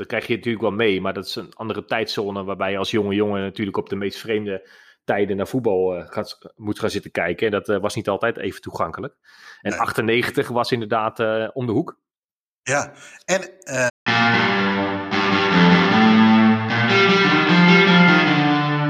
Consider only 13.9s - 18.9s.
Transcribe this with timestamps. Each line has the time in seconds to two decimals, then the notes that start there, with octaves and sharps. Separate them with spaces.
14.08 A#2
14.34 G2
15.13 G2
15.32 G2
15.52 F2
15.71 G2
15.91 A2
16.70 A#2
16.90 G3
17.09 G3
17.24 D3
17.29 D#3
17.49 F3
17.68 G3
17.87 F3
18.08 D#3
18.27 D3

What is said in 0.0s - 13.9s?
Dat krijg je natuurlijk wel mee, maar dat is een andere tijdzone waarbij je als jonge jongen natuurlijk op de meest vreemde tijden naar voetbal uh, gaat, moet gaan zitten kijken. En dat uh, was niet altijd even toegankelijk. En nee. 98 was inderdaad uh, om de hoek. Ja, en